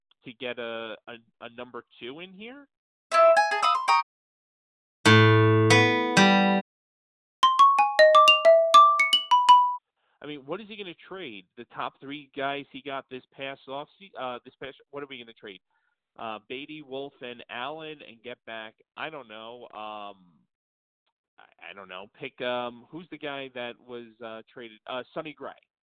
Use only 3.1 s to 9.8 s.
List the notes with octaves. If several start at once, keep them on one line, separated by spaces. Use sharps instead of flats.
E4 F4 E5
G#5
G#4 G#5 A5
F5 B5 D#6 E6
C6
G5 A#5 C#6 D#6
A2
B3
G3
C6
C#6
G#5
D#5
D6
F7
E5
D6
C#7
F#7
B5
B5